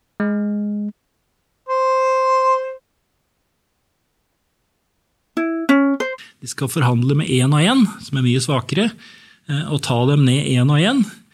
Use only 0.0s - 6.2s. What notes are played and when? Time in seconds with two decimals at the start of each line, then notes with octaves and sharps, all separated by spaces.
0.20 G#3
1.69 C5 C6
5.37 E4
5.69 C#4
6.00 C5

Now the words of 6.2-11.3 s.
De skal forhandle med én og én, som er mye svakere, eh, og ta dem ned én og én.